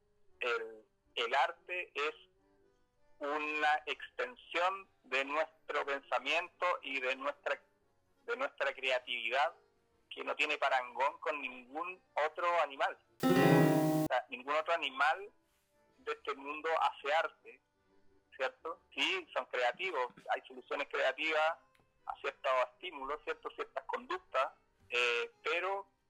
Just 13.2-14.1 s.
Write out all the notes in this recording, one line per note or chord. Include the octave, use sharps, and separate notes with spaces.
C4
F#3
C#3
E3
D#3